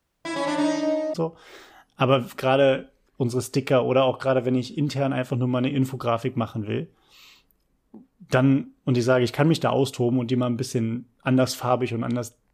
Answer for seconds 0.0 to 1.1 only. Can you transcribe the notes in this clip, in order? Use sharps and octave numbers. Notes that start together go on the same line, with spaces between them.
E4
C#4
D4
D#4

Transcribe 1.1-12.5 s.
so, aber gerade unsere Sticker oder auch gerade wenn ich intern einfach nur mal eine Infografik machen will, dann, und ich sage, ich kann mich da austoben und die mal ein bisschen anders farbig und anders